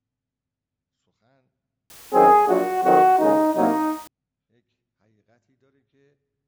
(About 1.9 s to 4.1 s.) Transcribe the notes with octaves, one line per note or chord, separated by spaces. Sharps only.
F#2 D#3 F#3 C4 G#4
A#1 A#2 F#3 F#4
F2 D#3 F#3 C4 F#4
D#2 C#3 G#3 D#4
C2 C3 F#3 A#3 D#4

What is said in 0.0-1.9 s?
سخن